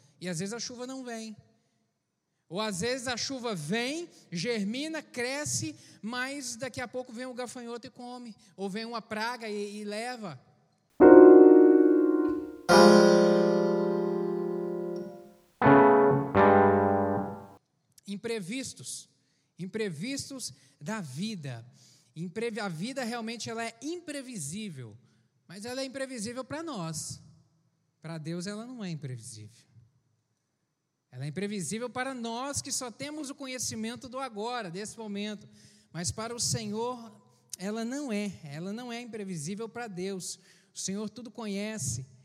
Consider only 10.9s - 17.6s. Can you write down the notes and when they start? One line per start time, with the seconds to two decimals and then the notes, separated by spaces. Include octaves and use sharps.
11.00 D4 D#4 F4 F#4 A#4 C5
12.69 F3 G3 G#3
15.62 C#3 A3 B3
16.35 G2 G3 G#3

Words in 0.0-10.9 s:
E às vezes a chuva não vem. Ou às vezes a chuva vem, germina, cresce, mas daqui a pouco vem um gafanhoto e come. Ou vem uma praga e, e leva.